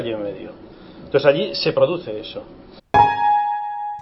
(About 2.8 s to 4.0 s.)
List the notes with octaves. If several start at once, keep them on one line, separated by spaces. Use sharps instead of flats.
G#5 A#5